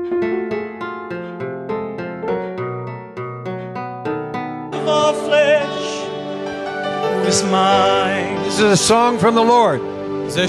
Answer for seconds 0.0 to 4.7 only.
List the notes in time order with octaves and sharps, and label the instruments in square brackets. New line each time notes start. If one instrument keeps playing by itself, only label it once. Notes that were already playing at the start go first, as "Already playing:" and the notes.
Already playing: [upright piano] F4
F4
[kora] A3
[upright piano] F#4
[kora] A3 [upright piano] G#4
[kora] F4
F3
C3
[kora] G#3 [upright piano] A4
[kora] F3
[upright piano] A4
[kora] F#3 [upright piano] A#4
[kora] B2
A3
B2
F#3
B3
[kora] D#3 [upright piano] A4
[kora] B3